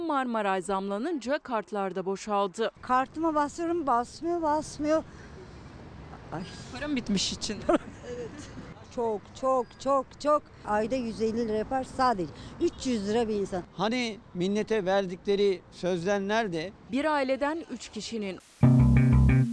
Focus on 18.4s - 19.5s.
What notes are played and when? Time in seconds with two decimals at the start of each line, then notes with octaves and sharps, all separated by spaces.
18.63 C3 A#3
18.79 C2
18.96 C3
19.12 C2
19.29 C3